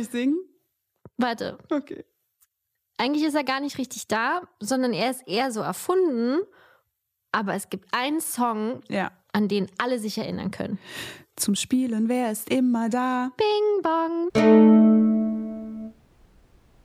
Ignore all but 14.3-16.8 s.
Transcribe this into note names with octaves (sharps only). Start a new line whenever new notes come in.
A3 D4 D#4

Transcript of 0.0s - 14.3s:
ich singen? Warte, Okay. eigentlich ist er gar nicht richtig da, sondern er ist eher so erfunden. Aber es gibt einen Song, Ja. An den alle sich erinnern können. Zum Spielen, wer ist immer da? Bing bong,